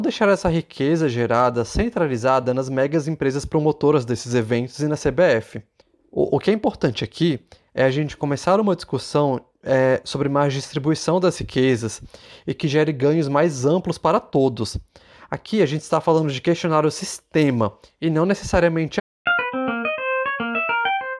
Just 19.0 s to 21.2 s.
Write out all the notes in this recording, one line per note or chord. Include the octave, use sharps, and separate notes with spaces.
F5
B4
C4
A#3
D#5
C5
C#5
A#3
E5
A#4
G5
C5